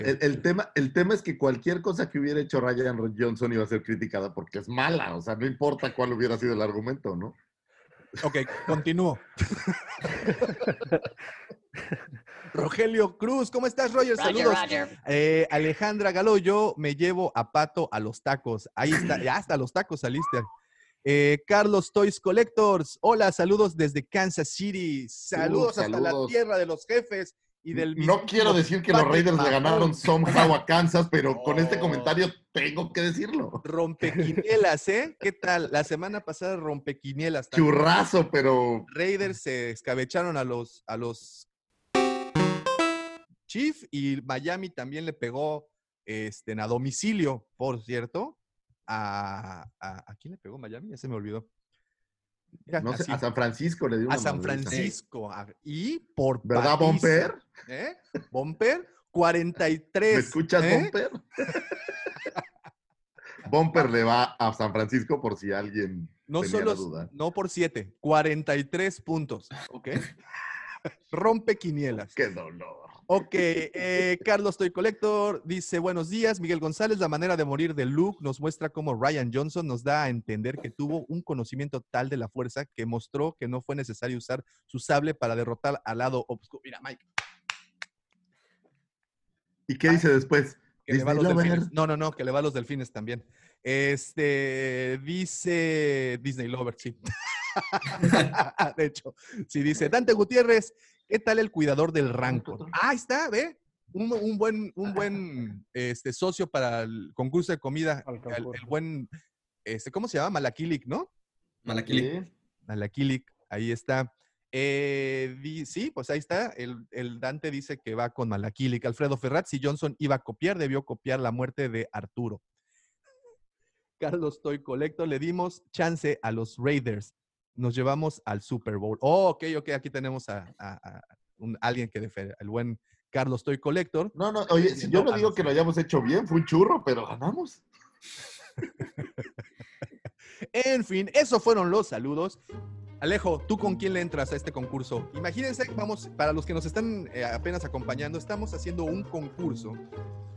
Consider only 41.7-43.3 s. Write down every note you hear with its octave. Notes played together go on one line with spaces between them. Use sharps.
C4 F#4 G4
D#3 F#3
C5
E4 E6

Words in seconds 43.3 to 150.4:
Chiefs y Miami también le pegó este, a domicilio, por cierto. A, a, ¿a quién le pegó Miami? Ya se me olvidó. Mira, no sé, a San Francisco le dio una a San. Francisco. a- y por ¿Verdad, Bomper? ¿eh? Bomper, 43. ¿Me escuchas, ¿eh? Bomper? Bomper le va a San Francisco por si alguien No tenía solo, la duda. no por 7, 43 puntos. ¿Ok? Rompe quinielas. Qué dolor. Ok, eh, Carlos Toy Collector dice, buenos días, Miguel González, la manera de morir de Luke nos muestra cómo Ryan Johnson nos da a entender que tuvo un conocimiento tal de la fuerza que mostró que no fue necesario usar su sable para derrotar al lado oscuro. Mira, Mike, ¿Y qué dice después? que le va a los delfines. No, no, no, que le va a los delfines también. Este, dice Disney Lover, sí. de hecho, sí dice Dante Gutiérrez, ¿qué tal el cuidador del Rancor? Ah, ahí está, ve. Un, un buen, un buen este, socio para el concurso de comida. El, el buen, este, ¿cómo se llama? Malaquilik, ¿no? Malakili. Sí. Malaquilik, ahí está. Eh, di- sí, pues ahí está. El, el Dante dice que va con Malaquilik. Alfredo Ferrat, si Johnson iba a copiar, debió copiar la muerte de Arturo. Carlos Toy Colecto, le dimos chance a los Raiders. Nos llevamos al Super Bowl. Oh, ok, ok, aquí tenemos a, a- a un- alguien que defiende, el buen Carlos Toy Collector. No, no, oye, si yo no digo que lo hayamos hecho bien, fue un churro, pero ganamos. En fin, esos fueron los saludos. Alejo, ¿tú con quién le entras a este concurso? Imagínense, vamos, para los que nos están eh, apenas acompañando, estamos haciendo un concurso